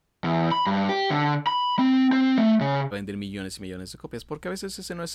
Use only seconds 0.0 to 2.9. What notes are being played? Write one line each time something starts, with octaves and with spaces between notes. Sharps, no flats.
E2
B5
G2
G4
D3
B5
C4
C4
A3
C#3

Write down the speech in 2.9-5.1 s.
vender millones y millones de copias. Porque a veces ese no es